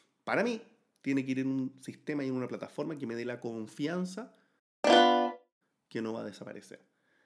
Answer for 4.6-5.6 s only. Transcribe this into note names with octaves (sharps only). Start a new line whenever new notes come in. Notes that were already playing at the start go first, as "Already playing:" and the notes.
B3 D4 F4 B4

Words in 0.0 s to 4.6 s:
para mí, tiene que ir en un sistema y en una plataforma que me dé la confianza